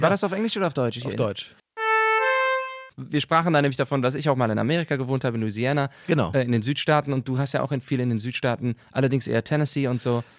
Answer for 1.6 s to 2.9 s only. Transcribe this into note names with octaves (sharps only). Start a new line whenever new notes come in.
A4
C5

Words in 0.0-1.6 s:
War das auf Englisch oder auf Deutsch? Ich auf Deutsch.